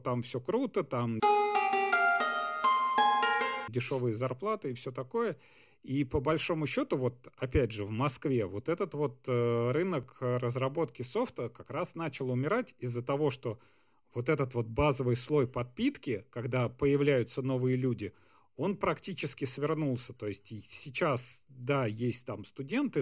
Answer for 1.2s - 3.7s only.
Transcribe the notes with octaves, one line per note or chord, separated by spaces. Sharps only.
G#4
G4
G4
F5
D#5
C6
G#5
A#4
C5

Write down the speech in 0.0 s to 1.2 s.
там все круто, там